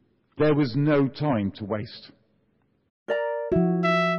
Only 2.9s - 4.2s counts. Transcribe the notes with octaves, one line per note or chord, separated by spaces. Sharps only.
A#4 D5 A#5
F3 E4 F#4
E5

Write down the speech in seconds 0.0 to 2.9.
There was no time to waste.